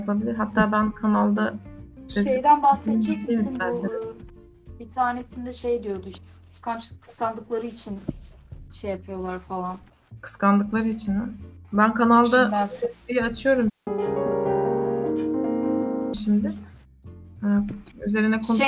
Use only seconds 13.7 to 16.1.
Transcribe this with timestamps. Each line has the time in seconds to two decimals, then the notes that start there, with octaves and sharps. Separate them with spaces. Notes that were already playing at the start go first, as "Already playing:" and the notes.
13.87 G3 G#4
13.98 G#4
14.02 A#4
14.06 C#2
14.16 C#5
14.26 G3
14.31 A#4
14.45 C#2 G4
14.65 A#3
14.85 A#3
15.04 G#2 A#3
15.24 G#2
15.34 C4
15.44 A#3
15.63 G#2 C4
15.82 G#2